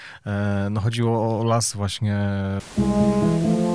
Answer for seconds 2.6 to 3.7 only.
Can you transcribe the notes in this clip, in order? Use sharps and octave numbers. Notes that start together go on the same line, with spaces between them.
C2 G#3
C2
E3
F3 A3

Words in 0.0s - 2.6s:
E, no chodziło o las właśnie